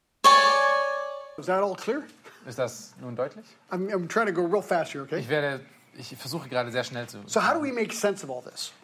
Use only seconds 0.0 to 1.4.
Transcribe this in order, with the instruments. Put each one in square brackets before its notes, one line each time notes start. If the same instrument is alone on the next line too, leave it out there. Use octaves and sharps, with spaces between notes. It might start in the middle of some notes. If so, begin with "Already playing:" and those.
[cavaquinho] C#5 D5 G#5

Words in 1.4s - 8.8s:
is that all clear? Ist das nun deutlich? I'm, I'm trying to go real fast here, okay? Ich werde, ich versuche gerade sehr schnell zu. So how do we make sense of all this?